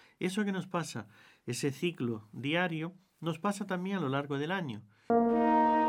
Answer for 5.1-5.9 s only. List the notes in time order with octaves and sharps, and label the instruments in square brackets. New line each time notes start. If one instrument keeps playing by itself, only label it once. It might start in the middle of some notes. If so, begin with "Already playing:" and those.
Already playing: [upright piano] A#3
[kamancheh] D#4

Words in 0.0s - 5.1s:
Eso que nos pasa, ese ciclo diario, nos pasa también a lo largo del año.